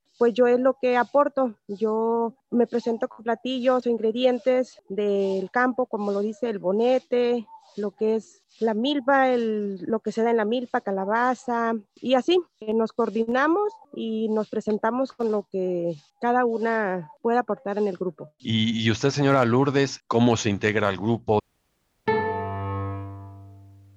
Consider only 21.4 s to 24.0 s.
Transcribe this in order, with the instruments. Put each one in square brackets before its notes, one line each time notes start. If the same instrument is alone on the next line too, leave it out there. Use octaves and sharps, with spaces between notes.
[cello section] G2 [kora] A4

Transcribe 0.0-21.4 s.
pues yo es lo que aporto. Yo me presento con platillos o ingredientes del campo, como lo dice el bonete, lo que es la milpa, el, lo que se da en la milpa, calabaza y así. Eh, nos coordinamos y nos presentamos con lo que cada una puede aportar en el grupo. Y, y usted, señora Lourdes, ¿cómo se integra al grupo?